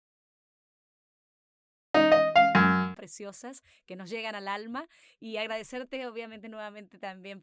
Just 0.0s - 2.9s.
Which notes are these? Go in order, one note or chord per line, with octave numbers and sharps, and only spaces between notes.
D#4
D#5
F5
F#2